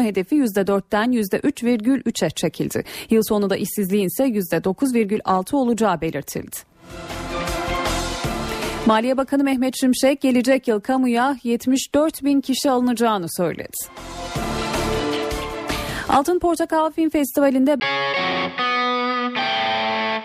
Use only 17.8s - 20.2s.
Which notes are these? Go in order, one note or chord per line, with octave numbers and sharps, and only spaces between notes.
G#4 C#5
F2 F#4 C#5
B3
A3 G5